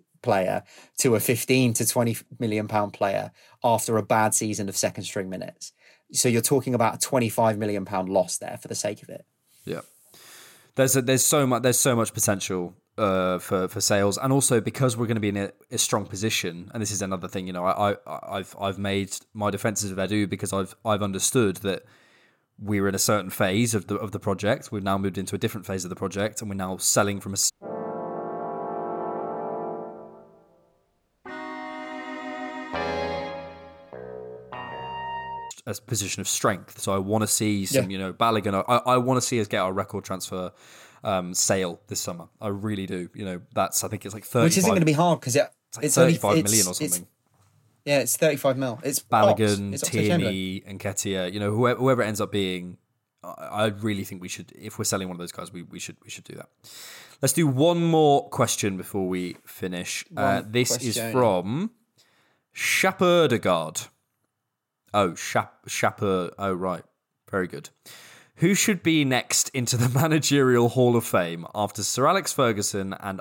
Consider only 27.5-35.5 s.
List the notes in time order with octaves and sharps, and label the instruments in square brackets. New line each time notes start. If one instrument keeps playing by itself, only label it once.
[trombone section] G2 A#2 E3 F3 G3 A3
[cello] C4 D#4 [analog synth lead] F#4
[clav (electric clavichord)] E2 G3 D5 [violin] G#4 C#5 [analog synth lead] C6
[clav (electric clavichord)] B1
[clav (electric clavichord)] F#2 B2 [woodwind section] A#5
[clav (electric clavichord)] C2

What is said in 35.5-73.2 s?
a position of strength. So I want to see some, Yeah. you know, Balogun. I, I want to see us get our record transfer um, sale this summer. I really do. You know, that's I think it's like thirty. Which isn't going to be hard because it, it's like it's only thirty-five it's- or something. Yeah, it's thirty-five mil. It's Balogun. It's Tierney, Nketiah. You know, whoever, whoever it ends up being, I, really think we should. If we're selling one of those guys, we, we should we should do that. Let's do one more question before we finish. Uh, this is from Shaperdegard. Oh, Shap Shaper. Oh, right. Very good. Who should be next into the managerial Hall of Fame after Sir Alex Ferguson and